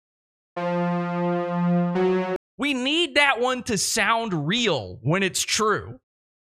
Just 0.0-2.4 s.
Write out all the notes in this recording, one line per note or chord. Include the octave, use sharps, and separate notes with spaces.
F3
F#3